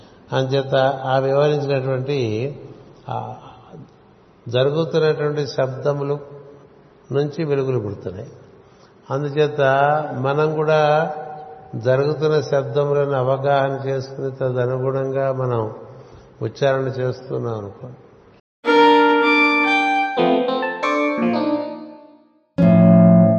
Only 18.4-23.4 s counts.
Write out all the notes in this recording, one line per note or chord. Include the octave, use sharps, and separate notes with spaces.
D4 A#4
D4 D6
G5
F3 A3 B3 C4
C4
A5
D4 A4 C5 C#6 D6
A#2 F3
D4 D#4
A2 F3 C#4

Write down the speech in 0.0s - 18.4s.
అంచేత ఆ వివరించినటువంటి జరుగుతున్నటువంటి శబ్దములు నుంచి వెలుగులు పుడుతున్నాయి. అందుచేత మనం కూడా జరుగుతున్న శబ్దములను అవగాహన చేసుకుని తదనుగుణంగా మనం ఉచ్చారణ చేస్తున్నాం అనుకో